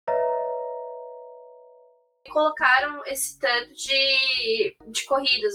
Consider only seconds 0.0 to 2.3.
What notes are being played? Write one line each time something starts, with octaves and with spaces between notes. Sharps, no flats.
B4 C#5 D#5 E5 A#5